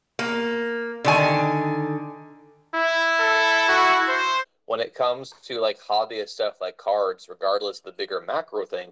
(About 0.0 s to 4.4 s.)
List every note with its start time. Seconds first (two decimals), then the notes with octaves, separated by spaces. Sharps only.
0.19 A#3
1.04 D3 D#3 G#5
2.75 E4
3.20 A4
3.68 F#4
4.09 C5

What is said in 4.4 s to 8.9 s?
When it comes to like hobbyist stuff like cards, regardless of the bigger macro thing,